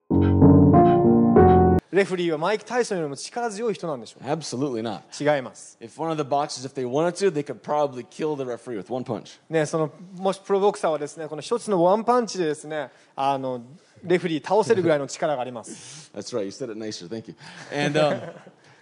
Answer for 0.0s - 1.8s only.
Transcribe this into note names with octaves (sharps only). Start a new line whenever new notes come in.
F#1
F#2 D3
A#1 F4
A#2
F1 F#4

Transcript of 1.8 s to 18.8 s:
レフリーはマイク・タイソンよりも力強い人なんでしょう Absolutely not. か違います If one of the boxers, if they wanted to, they could probably kill the referee with one punch. ね、そのもしプロボクサーはですねこの一つのワンパンチでですねあの レフリー倒せるぐらいの力があります That's right. You said it nicer. Thank you. And um,